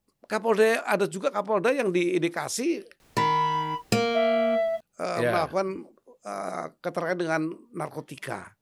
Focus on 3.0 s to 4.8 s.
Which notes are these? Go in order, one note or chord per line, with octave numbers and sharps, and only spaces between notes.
D#3 B5
A#3
E5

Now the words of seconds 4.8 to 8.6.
uh, yeah. melakukan uh, keterkait dengan narkotika.